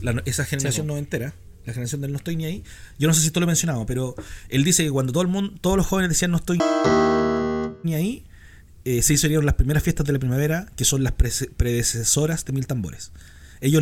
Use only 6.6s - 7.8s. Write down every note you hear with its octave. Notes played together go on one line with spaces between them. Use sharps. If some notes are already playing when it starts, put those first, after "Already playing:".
Already playing: D#3 E4
D#2